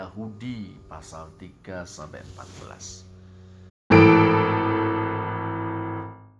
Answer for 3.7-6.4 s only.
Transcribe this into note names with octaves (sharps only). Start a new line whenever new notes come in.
G#1 A2 E3 A4 D7